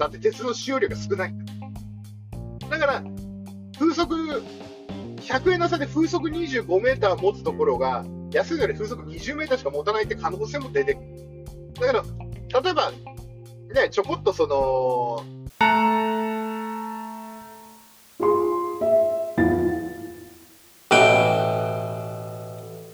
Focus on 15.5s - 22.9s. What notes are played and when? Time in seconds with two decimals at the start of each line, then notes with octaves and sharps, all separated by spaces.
15.61 A3 A5 A#5 F#6 C#7
18.20 F4 G#4 C6
18.81 E5
19.37 E2 F3 B3 F5 A6
20.91 A1 B2 E3 B4 G5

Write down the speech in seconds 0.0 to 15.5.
だって鉄の使用量が少ない。だから、風速、100円の差で風速25メーター持つところが、安いのより風速20メーターしか持たないって可能性も出てくる。だから、例えば、ね、ちょこっとその、